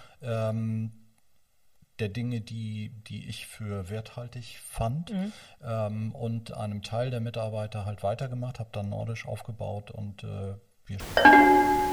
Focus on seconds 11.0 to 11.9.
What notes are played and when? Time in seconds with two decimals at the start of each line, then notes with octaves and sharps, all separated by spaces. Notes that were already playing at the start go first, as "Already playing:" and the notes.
11.17 C#5
11.25 D4
11.33 F#4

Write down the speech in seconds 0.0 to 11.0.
ähm, der Dinge, die, die ich für werthaltig fand mhm. ähm, und einem Teil der Mitarbeiter halt weitergemacht, habe dann Nordisch aufgebaut und äh, wir